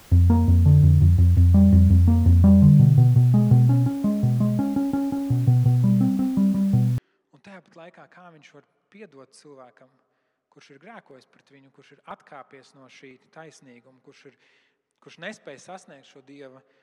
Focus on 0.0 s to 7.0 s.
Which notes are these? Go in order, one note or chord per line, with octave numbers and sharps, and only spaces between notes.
F2
A#3
F2
D3
F2
F2
F2
F2
G3
F2
F2
A#3
F2
G3
D3
B2
B2
B2
G#3
B2
C#4
C#4
G#3
B2
G#3
C#4
C#4
C#4
C#4
B2
B2
B2
G3
C4
C4
G3
G3
B2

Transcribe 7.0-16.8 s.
Un tāpat laikā, kā viņš var piedot cilvēkam, kurš ir grēkojis pret viņu, kurš ir atkāpies no šī taisnīguma, kurš, ir, kurš nespēja sasniegt šo dieva